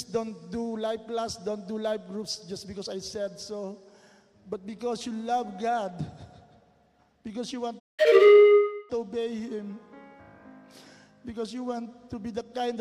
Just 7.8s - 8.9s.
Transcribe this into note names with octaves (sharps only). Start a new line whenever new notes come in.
D#5
A#4
G4
G#4